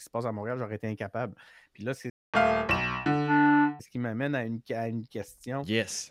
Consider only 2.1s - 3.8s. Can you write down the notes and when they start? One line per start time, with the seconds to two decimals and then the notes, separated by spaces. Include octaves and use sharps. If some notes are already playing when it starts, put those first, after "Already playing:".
2.34 D#1 A3 F5
2.69 B1 E7
3.06 D3
3.25 D4